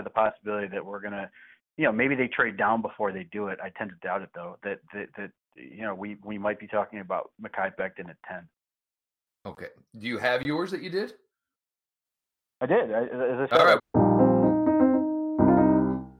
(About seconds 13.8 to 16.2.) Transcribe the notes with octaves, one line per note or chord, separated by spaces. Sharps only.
A#1 A#2 G3 D#4
C4
D#4
D#4
C4
D#4
C2 C3 G3 D#4
F4
D#4